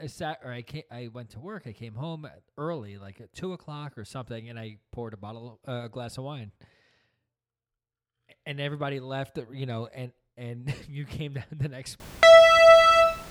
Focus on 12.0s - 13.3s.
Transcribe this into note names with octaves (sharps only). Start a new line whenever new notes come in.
E5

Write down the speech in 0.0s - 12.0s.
uh, sat, or I came, I went to work. I came home at- early, like at two o'clock or something, and I poured a bottle, uh, a glass of wine. And everybody left, uh, you know, and and you came down the next